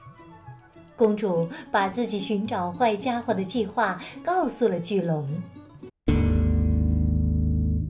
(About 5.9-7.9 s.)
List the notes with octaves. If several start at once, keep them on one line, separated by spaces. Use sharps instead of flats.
G#1 D#2 D3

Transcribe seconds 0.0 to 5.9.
公主把自己寻找坏家伙的计划告诉了巨龙。